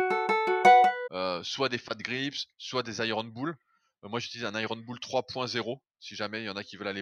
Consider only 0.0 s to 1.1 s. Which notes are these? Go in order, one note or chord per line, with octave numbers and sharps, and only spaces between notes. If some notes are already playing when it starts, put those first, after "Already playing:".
Already playing: F#4
A4
A4
F#4
B4 F#5
B4